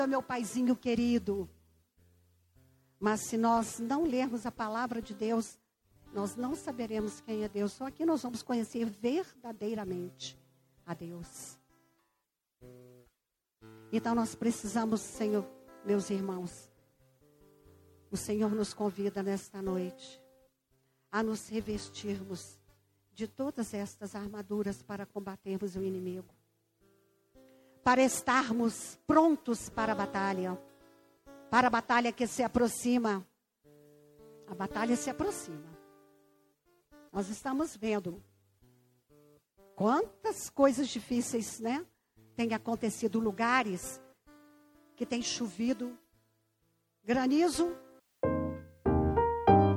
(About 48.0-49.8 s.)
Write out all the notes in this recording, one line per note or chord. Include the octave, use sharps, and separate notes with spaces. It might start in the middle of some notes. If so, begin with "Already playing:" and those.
F2 D#3 A#3 C5
F1 D#2 D#3 G4 G5
A#4 A#5
G2 G3 C4 D#4 G4 G5